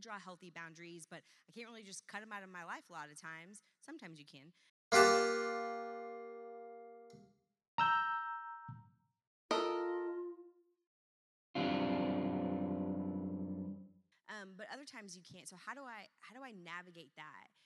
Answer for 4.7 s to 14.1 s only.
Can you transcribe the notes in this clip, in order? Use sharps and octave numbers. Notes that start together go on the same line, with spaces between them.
A#3 F4 G4 F#5 A5
A#5 E6 G6
F4 A4 A#4 D#5
F#2 E3 G3 C4 D4 F4